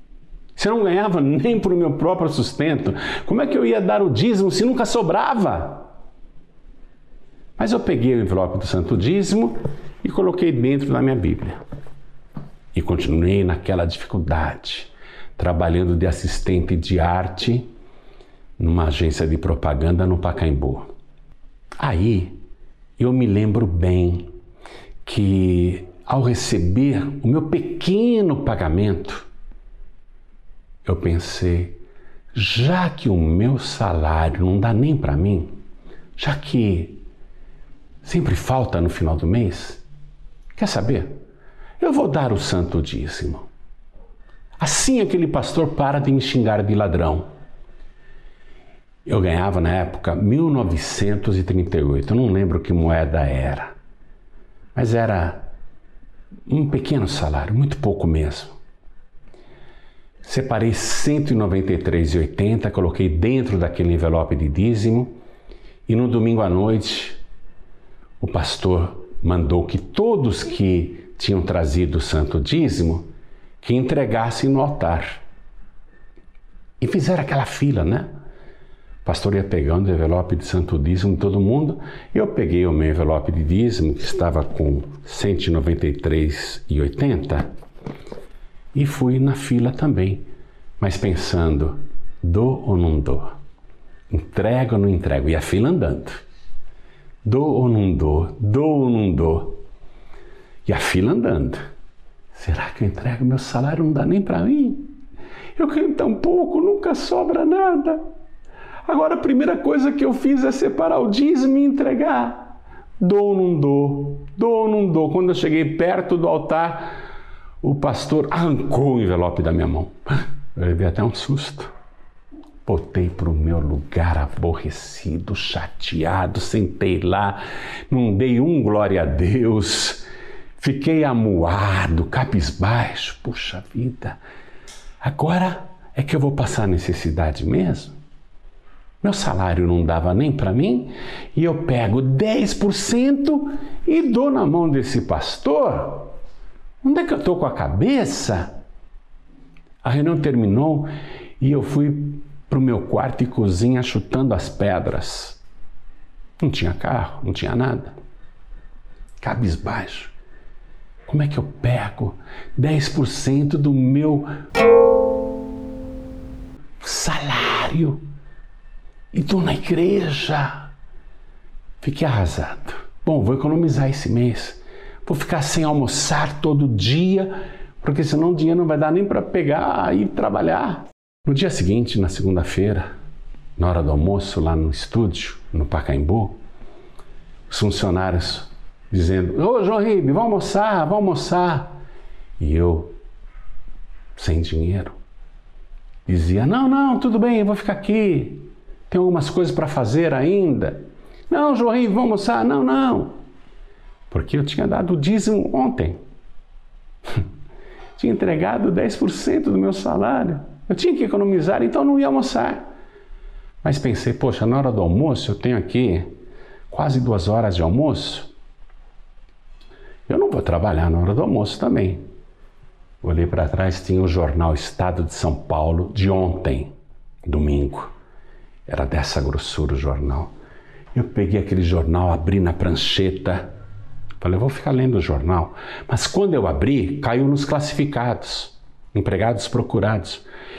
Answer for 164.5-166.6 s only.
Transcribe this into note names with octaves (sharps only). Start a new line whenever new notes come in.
A3 C4 A#4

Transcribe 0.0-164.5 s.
Se eu não ganhava nem para o meu próprio sustento, como é que eu ia dar o dízimo se nunca sobrava? Mas eu peguei o envelope do santo dízimo e coloquei dentro da minha Bíblia. E continuei naquela dificuldade, trabalhando de assistente de arte numa agência de propaganda no Pacaembu. Aí eu me lembro bem que ao receber o meu pequeno pagamento, eu pensei, já que o meu salário não dá nem para mim, já que sempre falta no final do mês, quer saber? Eu vou dar o santo dízimo. Assim aquele pastor para de me xingar de ladrão. Eu ganhava na época 1938, eu não lembro que moeda era, mas era um pequeno salário, muito pouco mesmo. Separei 193,80, coloquei dentro daquele envelope de dízimo e no domingo à noite o pastor mandou que todos que tinham trazido o santo dízimo que entregassem no altar. E fizeram aquela fila, né? Pastor ia pegando o envelope de santo dízimo todo mundo. Eu peguei o meu envelope de dízimo, que estava com 193,80, e fui na fila também, mas pensando, dou ou não dou? Entrego ou não entrego? E a fila andando. Dou ou não dou? Dou ou não dou? E a fila andando. Será que eu entrego meu salário? Não dá nem para mim. Eu ganho tão pouco, nunca sobra nada. Agora a primeira coisa que eu fiz é separar o dízimo e entregar. Dou ou não dou? Dou ou não dou? Quando eu cheguei perto do altar, o pastor arrancou o envelope da minha mão. Eu levei até um susto. Botei para o meu lugar aborrecido, chateado, sentei lá, não dei um glória a Deus, fiquei amuado, cabisbaixo. Puxa vida, agora é que eu vou passar necessidade mesmo? Meu salário não dava nem para mim e eu pego 10% e dou na mão desse pastor? Onde é que eu estou com a cabeça? A reunião terminou e eu fui para o meu quarto e cozinha chutando as pedras. Não tinha carro, não tinha nada. Cabisbaixo. Como é que eu pego 10% do meu